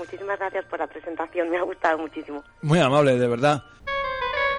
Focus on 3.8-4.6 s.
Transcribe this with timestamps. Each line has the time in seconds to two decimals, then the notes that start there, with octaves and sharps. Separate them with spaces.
3.87 C#5
4.04 C5
4.21 B4
4.33 D5
4.37 C#5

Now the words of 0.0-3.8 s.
Muchísimas gracias por la presentación. Me ha gustado muchísimo. Muy amable, de verdad.